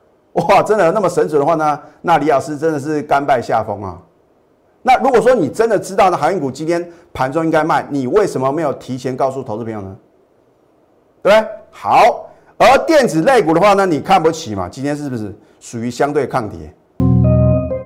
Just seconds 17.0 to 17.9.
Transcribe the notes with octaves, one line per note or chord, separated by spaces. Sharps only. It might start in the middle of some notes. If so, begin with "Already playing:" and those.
Already playing: E2 B2 F#3 C4
D#5
C5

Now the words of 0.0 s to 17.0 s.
哇，真的有那么神准的话呢？那李老师真的是甘拜下风啊。那如果说你真的知道呢，航运股今天盘中应该卖，你为什么没有提前告诉投资朋友呢？对不对？好，而电子类股的话呢，你看不起嘛？今天是不是属于相对抗跌？